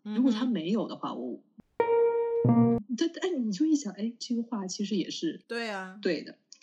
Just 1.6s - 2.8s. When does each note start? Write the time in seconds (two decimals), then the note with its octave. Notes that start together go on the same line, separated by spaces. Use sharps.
1.80 A#4
2.45 B2 A#3